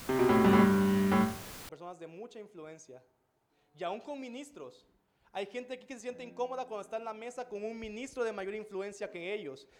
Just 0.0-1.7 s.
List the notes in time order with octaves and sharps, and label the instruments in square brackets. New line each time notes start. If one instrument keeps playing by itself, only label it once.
[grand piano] C3
B2
A2
G2
A2
G2
A2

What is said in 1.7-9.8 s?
personas de mucha influencia. Y aún con ministros. Hay gente aquí que se siente incómoda cuando está en la mesa con un ministro de mayor influencia que ellos.